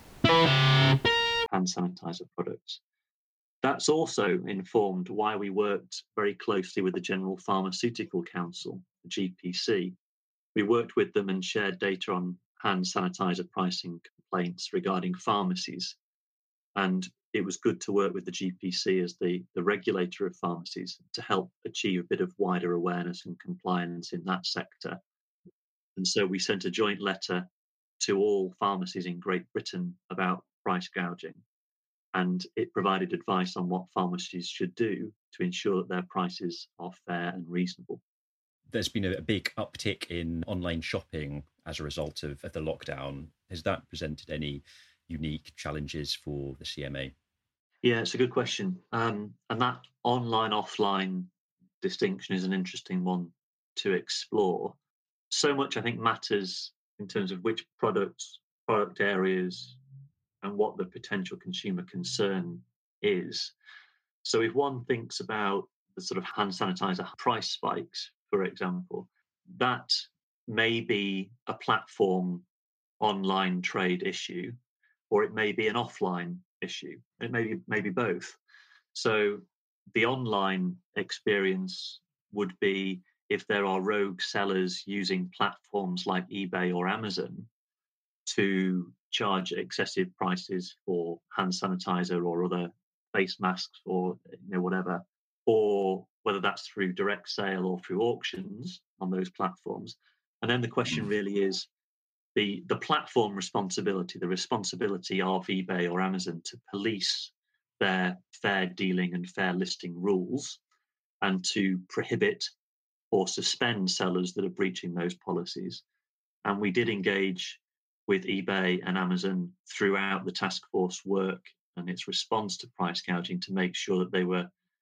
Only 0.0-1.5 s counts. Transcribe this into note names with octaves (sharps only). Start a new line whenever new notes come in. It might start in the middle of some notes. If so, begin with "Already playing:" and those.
E4 B4
C#3 E5
A#4